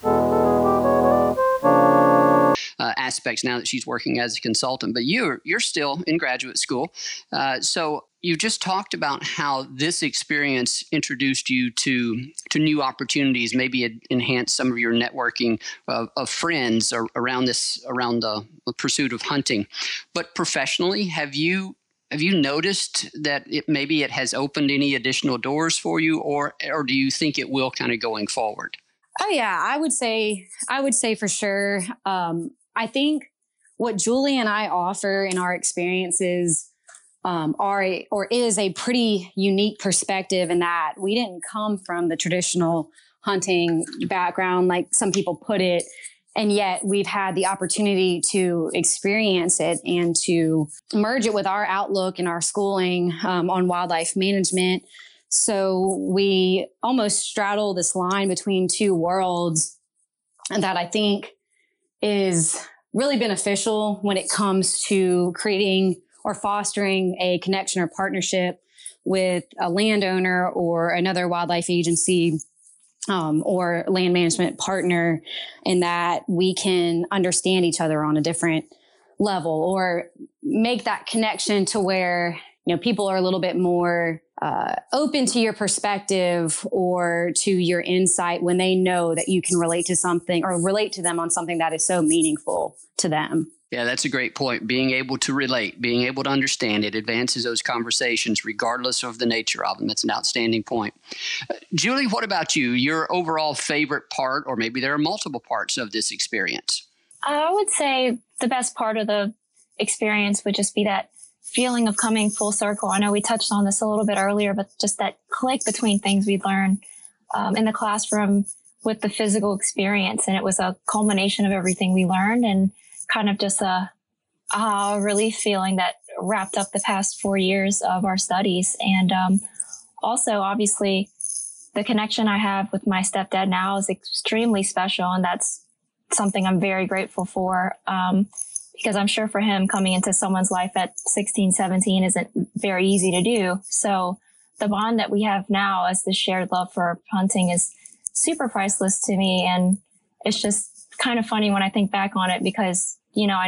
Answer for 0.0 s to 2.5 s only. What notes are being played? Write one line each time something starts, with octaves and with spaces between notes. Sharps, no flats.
E2 B2 G#3 B3 A4
A4
G#4
G4
C#5
C#5
D5
C5
C#3 F3 A#3 D4 C#5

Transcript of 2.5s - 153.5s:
uh, aspects now that she's working as a consultant. But you're you're still in graduate school, uh, so you just talked about how this experience introduced you to to new opportunities maybe it enhanced some of your networking of, of friends around this around the, the pursuit of hunting. But professionally have you have you noticed that it maybe it has opened any additional doors for you or or do you think it will kind of going forward? Oh yeah i would say i would say for sure um, i think what julie and i offer in our experiences um, are or is a pretty unique perspective in that we didn't come from the traditional hunting background like some people put it. And yet we've had the opportunity to experience it and to merge it with our outlook and our schooling um, on wildlife management. So we almost straddle this line between two worlds that i think is really beneficial when it comes to creating or fostering a connection or partnership with a landowner or another wildlife agency um, or land management partner, in that we can understand each other on a different level or make that connection to where you know people are a little bit more uh, open to your perspective or to your insight when they know that you can relate to something or relate to them on something that is so meaningful to them. Yeah, that's a great point. Being able to relate, being able to understand it advances those conversations regardless of the nature of them. That's an outstanding point. Uh, Julie, what about you? Your overall favorite part, or maybe there are multiple parts of this experience? I would say the best part of the experience would just be that feeling of coming full circle. I know we touched on this a little bit earlier, but just that click between things we learned um, in the classroom with the physical experience. And it was a culmination of everything we learned and kind of just a, relief feeling that wrapped up the past four years of our studies. And um, also, obviously, the connection I have with my stepdad now is extremely special. And that's something I'm very grateful for. Um, because I'm sure for him coming into someone's life at 16, 17 isn't very easy to do. So the bond that we have now as the shared love for hunting is super priceless to me. And it's just kind of funny when I think back on it because you know, I